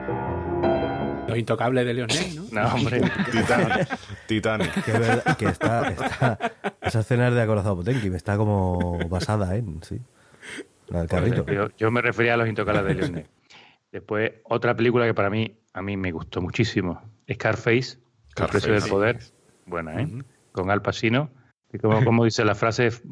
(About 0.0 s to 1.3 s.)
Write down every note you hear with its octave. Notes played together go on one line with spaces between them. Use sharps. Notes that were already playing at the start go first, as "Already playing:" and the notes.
Already playing: C2
C3 E3
F2
C#3 F3
C#2 E5 G5
C#3 E3
C#2